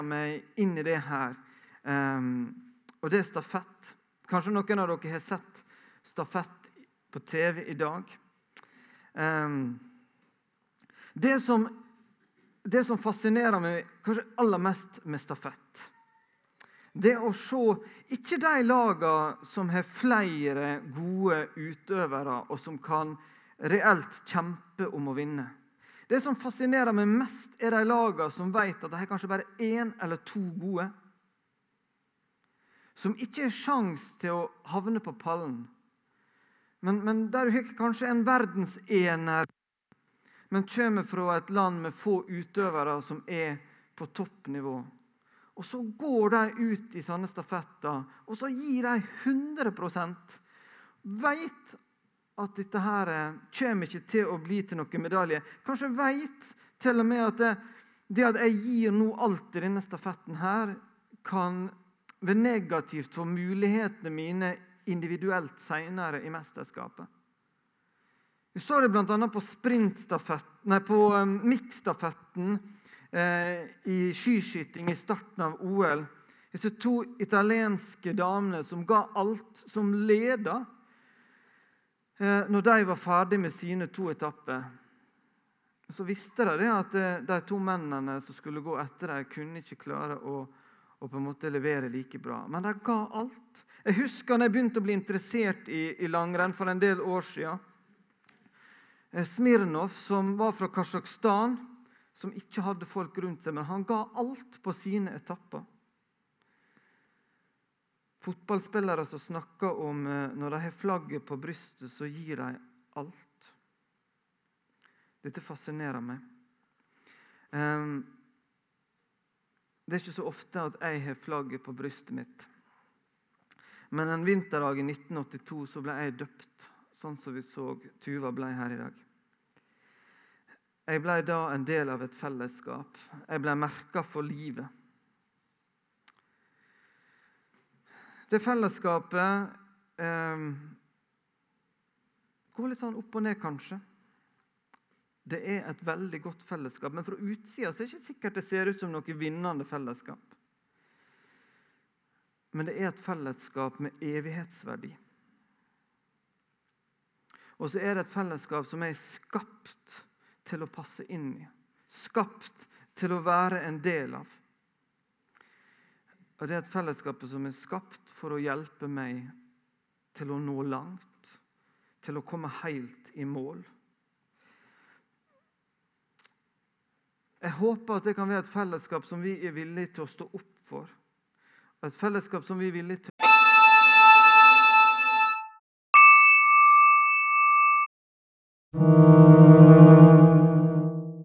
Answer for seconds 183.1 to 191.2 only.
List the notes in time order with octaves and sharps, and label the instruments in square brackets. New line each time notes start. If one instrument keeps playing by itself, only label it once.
[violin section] A5 E6
[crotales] D6 C#7 E7
[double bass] D#3 E3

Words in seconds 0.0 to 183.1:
meg inn i det her. Um, og det er stafett. Kanskje noen av dere har sett stafett på TV i dag. Um, det som det som fascinerer meg kanskje aller mest med stafett, det å se ikke de lagene som har flere gode utøvere, og som kan reelt kjempe om å vinne. Det som fascinerer meg mest, er de lagene som vet at de har kanskje bare én eller to gode. Som ikke har sjanse til å havne på pallen. Men, men der har kanskje en verdensener men kommer fra et land med få utøvere som er på toppnivå. Og Så går de ut i sånne stafetter og så gir de 100 Veit at dette her eh, kommer ikke til å bli til noen medalje. Kanskje veit til og med at det, det at jeg gir nå alt i denne stafetten her, kan være negativt for mulighetene mine individuelt seinere i mesterskapet. Vi så det bl.a. på, nei, på um, miksstafetten eh, i skiskyting i starten av OL. Disse to italienske damene som ga alt, som leda eh, når de var ferdig med sine to etapper. Så visste de at eh, de to mennene som skulle gå etter dem, kunne ikke klare å, å på en måte levere like bra. Men de ga alt. Jeg husker da jeg begynte å bli interessert i, i langrenn for en del år siden. Eh, Smirnov, som var fra Kasjokstan, som ikke hadde folk rundt seg, men han ga alt på sine etapper. Fotballspillere som snakker om eh, når de har flagget på brystet, så gir de alt. Dette fascinerer meg. Det er ikke så ofte at jeg har flagget på brystet mitt. Men en vinterdag i 1982 så ble jeg døpt, sånn som vi så Tuva ble her i dag. Jeg ble da en del av et fellesskap. Jeg ble merka for livet. Det fellesskapet eh, går litt sånn opp og ned, kanskje. Det er et veldig godt fellesskap, men fra utsida er det ikke sikkert det ser ut som noe vinnende fellesskap. Men det er et fellesskap med evighetsverdi. Og så er det et fellesskap som er skapt til å passe inn i. Skapt til å være en del av. Og det er et fellesskap som er skapt for å hjelpe meg til å nå langt, til å komme helt i mål. Jeg håper at det kan være et fellesskap som vi er villige til å stå opp for. Et fellesskap som vi er villige